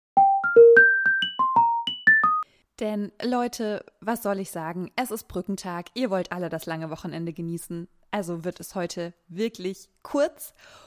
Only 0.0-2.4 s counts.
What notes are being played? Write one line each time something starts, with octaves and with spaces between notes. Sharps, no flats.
G5
F6
A#4
G6
G6
F#7
C6
A#5
F#7
A6
D#6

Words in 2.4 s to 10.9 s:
Denn Leute, was soll ich sagen? Es ist Brückentag. Ihr wollt alle das lange Wochenende genießen. Also wird es heute wirklich kurz.